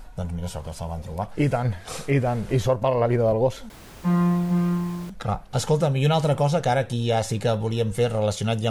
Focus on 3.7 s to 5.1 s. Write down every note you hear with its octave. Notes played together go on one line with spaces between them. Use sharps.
F3
F3